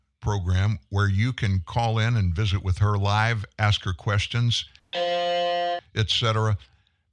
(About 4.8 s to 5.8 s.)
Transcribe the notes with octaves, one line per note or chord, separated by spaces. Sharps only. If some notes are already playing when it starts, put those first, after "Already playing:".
C5 F5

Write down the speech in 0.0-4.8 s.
program where you can call in and visit with her live, ask her questions,